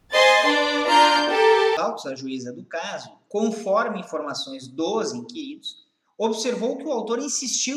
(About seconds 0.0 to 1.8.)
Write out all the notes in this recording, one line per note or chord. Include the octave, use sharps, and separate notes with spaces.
C5 D#5 G#5 C6 A6
D4 B4 D5
D4 F4 A#5 F6 G6
G4 A4 A#4 A5